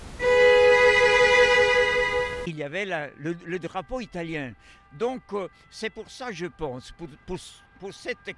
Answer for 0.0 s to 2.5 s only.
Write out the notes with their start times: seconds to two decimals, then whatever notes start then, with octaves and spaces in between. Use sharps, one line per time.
0.22 G#4 B4